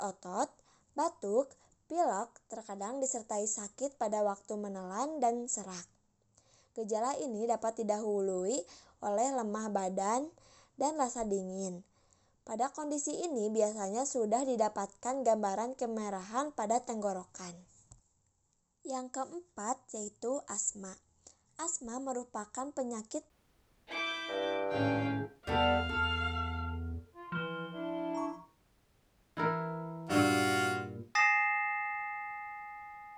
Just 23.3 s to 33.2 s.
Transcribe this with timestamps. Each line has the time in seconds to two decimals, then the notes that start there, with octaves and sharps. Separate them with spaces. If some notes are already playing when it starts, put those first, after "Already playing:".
23.88 E4 D6 G6
24.28 G2 E6 A#6
24.70 G#1 C#2 A2 C#4 F5 G5
25.47 E2 G3 B3 A4 F5
25.89 E2 A4
27.15 F4
27.32 E3 F3 G7
27.72 D4 E4
28.15 A#5 C#6
29.37 E3 E4 A#4
30.09 G2 A#2 F4 F#4
31.15 G#5 D#6 A6 A#6 C7 E7